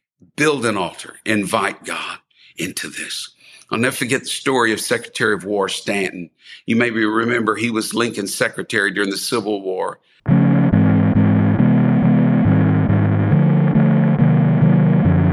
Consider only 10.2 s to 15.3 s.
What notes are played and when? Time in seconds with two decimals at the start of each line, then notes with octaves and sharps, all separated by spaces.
10.28 C#3 F3 A3 C#4
10.72 G#2 E3 G#3 C4
11.15 G#2 E3 G#3 C4
11.58 C3 E3 G#3 B3
12.02 C3 E3 G#3 B3
12.45 G#2 D#3 G3 C4
12.88 G#2 D#3 G3 C4
13.31 D3 F3 A3
13.75 D3 F3 A3
14.19 C3 D#3 F#3 A#3
14.61 C3 D#3 F#3 A#3
15.05 F#2 D3 F3